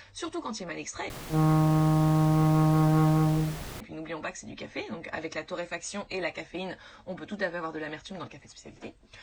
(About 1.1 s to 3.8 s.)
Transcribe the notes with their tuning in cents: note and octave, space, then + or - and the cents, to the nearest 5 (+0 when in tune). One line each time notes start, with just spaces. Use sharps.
D#3 +5